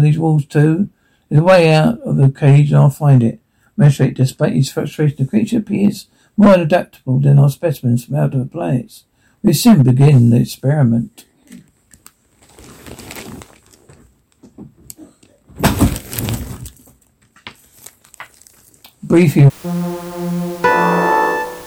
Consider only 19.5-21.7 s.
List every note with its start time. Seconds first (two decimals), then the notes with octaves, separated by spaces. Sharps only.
19.64 F3
20.64 A1 D2 B4 A5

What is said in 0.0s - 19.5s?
these walls too? There's a way out of the cage and I'll find it. Despite his frustration, the creature appears more adaptable than our specimens from out of the place. We soon begin the experiment. briefing